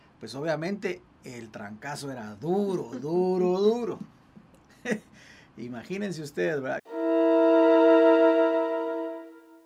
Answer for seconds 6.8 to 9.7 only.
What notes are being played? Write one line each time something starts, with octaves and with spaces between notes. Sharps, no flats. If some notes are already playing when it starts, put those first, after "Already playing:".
E4 A#4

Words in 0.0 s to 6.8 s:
pues obviamente el trancazo era duro, duro, duro. Imagínense ustedes, ¿verdad?